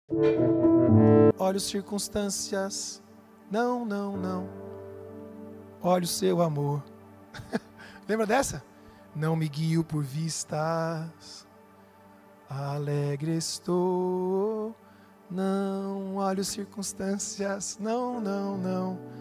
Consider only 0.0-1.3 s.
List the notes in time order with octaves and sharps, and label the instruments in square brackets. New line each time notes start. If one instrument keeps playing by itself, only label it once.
[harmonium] D3 [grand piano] E4
[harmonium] B2
[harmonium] D3 [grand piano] E4
[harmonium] B2
[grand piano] E4
[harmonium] B2
[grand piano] A2 [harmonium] D3
[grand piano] E4